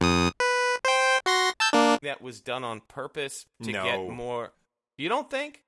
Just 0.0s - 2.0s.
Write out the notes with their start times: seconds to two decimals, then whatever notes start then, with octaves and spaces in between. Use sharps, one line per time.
0.01 F2 D#6
0.40 B4
0.85 C5 G5
1.26 F#4 C6 A#6
1.60 A5 E6 G6
1.73 A#3 D4